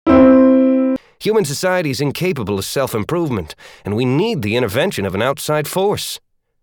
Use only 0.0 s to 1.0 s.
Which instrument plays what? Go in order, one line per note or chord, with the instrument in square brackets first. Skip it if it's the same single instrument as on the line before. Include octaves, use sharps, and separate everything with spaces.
[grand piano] C4 E4